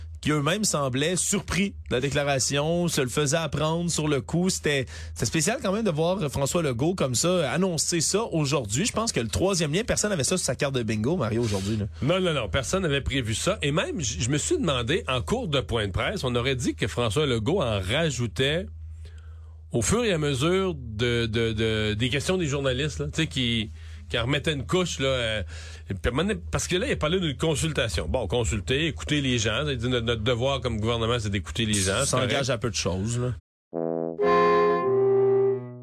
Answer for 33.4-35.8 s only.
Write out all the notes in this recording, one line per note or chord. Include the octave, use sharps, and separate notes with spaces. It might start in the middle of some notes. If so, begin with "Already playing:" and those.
E2
F3 C4 F4 G#4
B2 G4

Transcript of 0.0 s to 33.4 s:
qui eux-mêmes semblaient surpris de la déclaration, se le faisaient apprendre sur le coup. C'était spécial quand même de voir François Legault comme ça annoncer ça aujourd'hui. Je pense que le troisième lien, personne n'avait ça sur sa carte de bingo, Mario, aujourd'hui. Non, non, non, personne n'avait prévu ça. Et même, je me suis demandé, en cours de point de presse, on aurait dit que François Legault en rajoutait au fur et à mesure de, de, des questions des journalistes, tu sais, qui qui remettait une couche là euh, parce que là il a parlé d'une consultation. Bon, consulter, écouter les gens, dit notre, devoir comme gouvernement c'est d'écouter les gens, ça engage à peu de choses là.